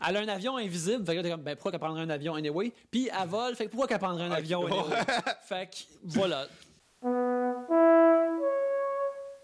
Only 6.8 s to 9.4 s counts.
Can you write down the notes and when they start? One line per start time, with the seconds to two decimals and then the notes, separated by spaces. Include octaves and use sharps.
7.04 B3
7.70 E4
8.40 C#5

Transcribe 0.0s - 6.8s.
Elle a un avion invisible. Fait que là, comme, ben pourquoi qu'elle prendrait un avion anyway? Puis elle vole. Fait que pourquoi qu'elle prendrait un avion anyway? fait que, voilà.